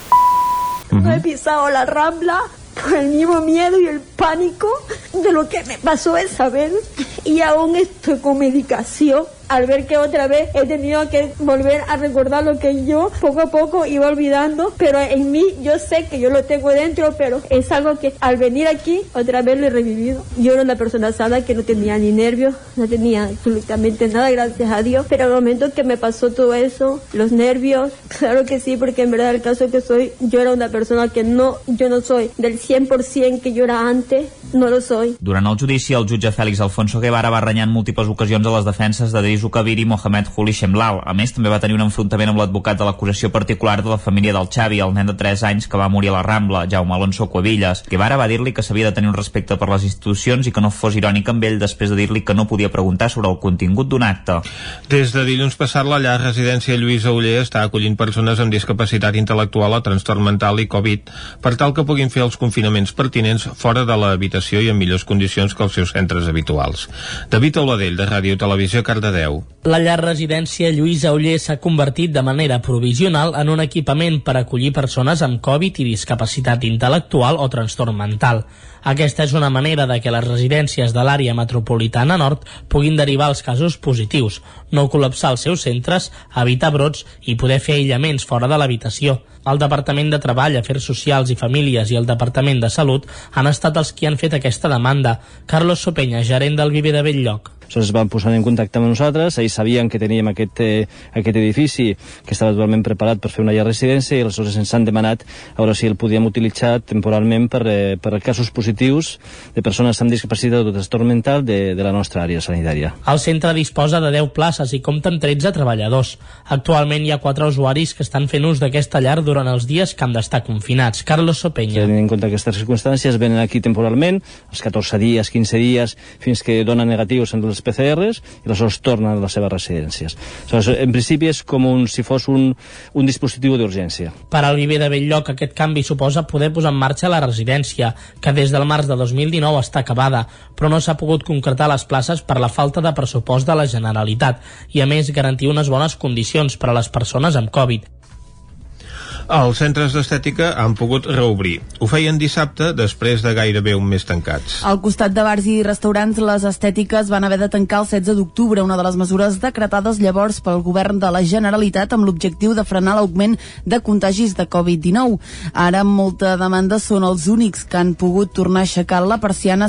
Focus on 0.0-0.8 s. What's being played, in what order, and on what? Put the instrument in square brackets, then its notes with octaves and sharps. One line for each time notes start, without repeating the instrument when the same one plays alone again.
[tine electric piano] B5